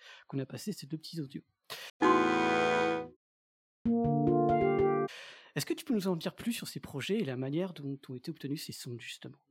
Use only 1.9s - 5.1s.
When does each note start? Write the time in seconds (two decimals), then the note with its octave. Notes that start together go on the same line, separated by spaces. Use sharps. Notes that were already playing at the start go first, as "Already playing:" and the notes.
2.02 E2 A2 B3 D#4 F#4 C6
3.86 A#3
4.04 D3
4.27 F4
4.49 F5
4.61 G4
4.79 G4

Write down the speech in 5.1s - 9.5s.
Est-ce que tu peux nous en dire plus sur ces projets et la manière dont ont été obtenus ces sons, justement?